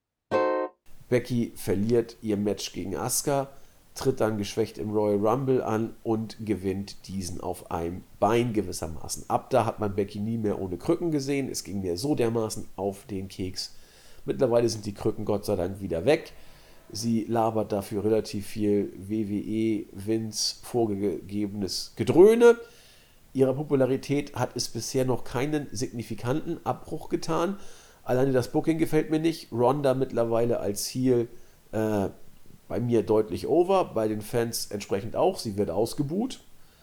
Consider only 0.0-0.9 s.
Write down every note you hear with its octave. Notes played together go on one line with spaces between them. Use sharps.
D#4 F#4 A4 C5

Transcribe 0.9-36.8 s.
Becky verliert ihr Match gegen Asuka, tritt dann geschwächt im Royal Rumble an und gewinnt diesen auf einem Bein gewissermaßen. Ab da hat man Becky nie mehr ohne Krücken gesehen. Es ging mir so dermaßen auf den Keks. Mittlerweile sind die Krücken Gott sei Dank wieder weg. Sie labert dafür relativ viel WWE, Vince vorgegebenes Gedröhne. Ihrer Popularität hat es bisher noch keinen signifikanten Abbruch getan. Alleine das Booking gefällt mir nicht. Ronda mittlerweile als Heel äh, bei mir deutlich over, bei den Fans entsprechend auch. Sie wird ausgebuht.